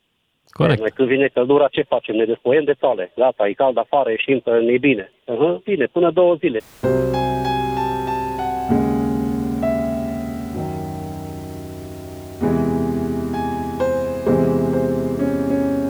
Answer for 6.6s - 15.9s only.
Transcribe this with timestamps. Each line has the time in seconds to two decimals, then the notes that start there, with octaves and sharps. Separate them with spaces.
6.83 C2 C3 F#3 C5
7.14 G#5
7.45 G#5
7.77 A5
8.07 A5
8.38 F#5
8.68 D#2 C#3 G#3
9.63 E5
10.54 F#2 D#3 F#3
12.41 E2 C3 E3 G#3
13.33 G#5
13.80 C5
14.26 E2 C3 E3 G#3 C5
14.73 C5
15.19 C#4
15.50 C#4